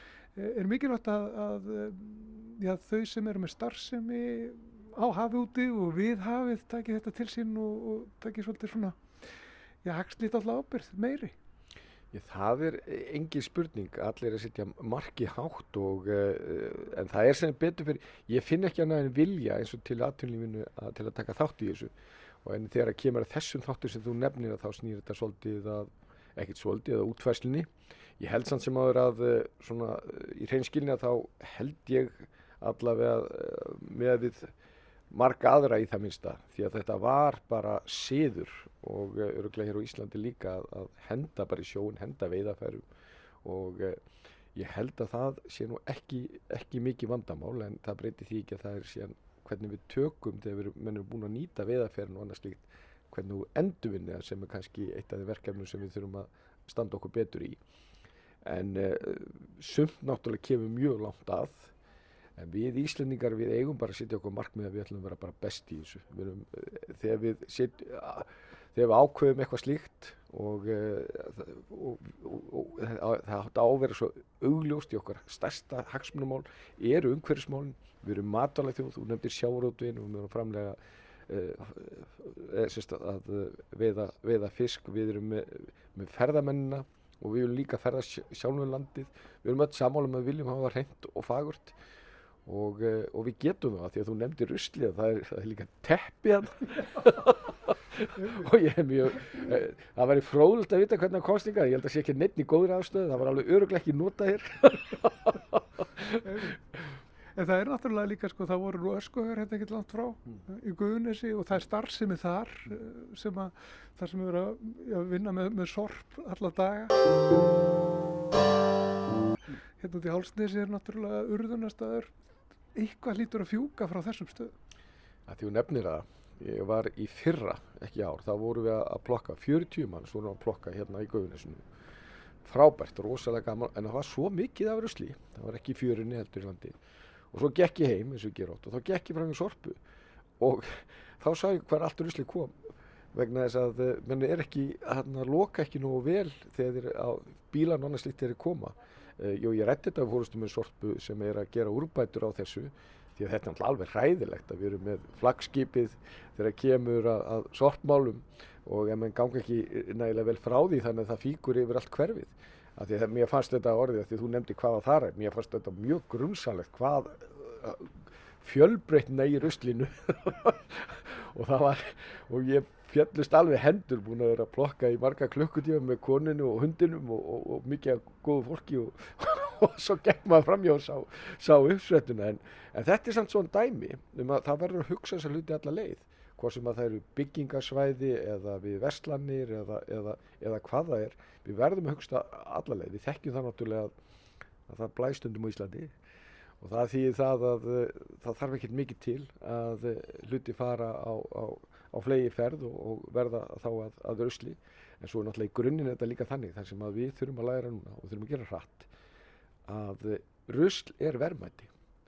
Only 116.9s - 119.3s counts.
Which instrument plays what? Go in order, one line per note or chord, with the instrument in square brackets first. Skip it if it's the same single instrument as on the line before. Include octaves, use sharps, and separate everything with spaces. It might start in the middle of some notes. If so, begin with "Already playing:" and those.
Already playing: [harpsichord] A3 C4 G4 C5
[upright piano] D#3
F3
[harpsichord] G2 D3 G3 D4 F4
[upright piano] A2